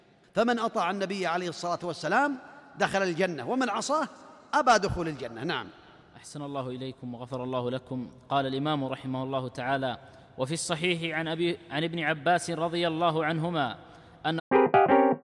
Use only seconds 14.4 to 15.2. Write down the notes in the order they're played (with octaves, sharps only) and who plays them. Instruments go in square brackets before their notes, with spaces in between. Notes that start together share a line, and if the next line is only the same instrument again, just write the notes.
[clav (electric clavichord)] C4 G4 G#4 A#4 B4
G4 D#5 F5 F#5 G#5
C4 C#4 G4 A#4 C#5